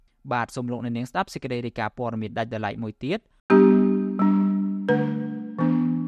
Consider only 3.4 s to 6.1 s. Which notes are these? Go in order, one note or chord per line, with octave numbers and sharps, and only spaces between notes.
G3 B3 D4 G4
G3 D4
D3 A3 D4 B4
E3 B3 D4